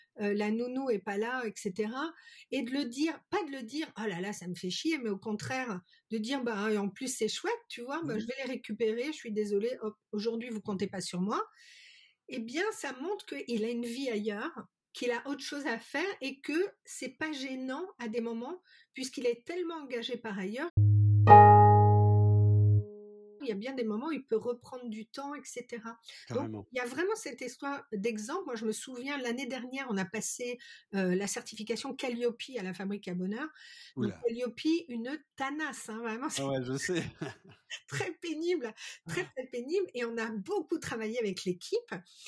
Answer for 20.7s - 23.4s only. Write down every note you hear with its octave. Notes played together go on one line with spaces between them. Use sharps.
G#2
G#3 A#4 D#5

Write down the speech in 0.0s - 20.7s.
euh, la nounou est pas là, etc. Et de le dire, pas de le dire, oh là là, ça me fait chier, mais au contraire, de dire, bah en plus c'est chouette, tu vois, bah, je vais les récupérer, je suis désolée, aujourd'hui vous comptez pas sur moi. Eh bien, ça montre qu'il a une vie ailleurs qu'il a autre chose à faire et que c'est pas gênant à des moments puisqu'il est tellement engagé par ailleurs.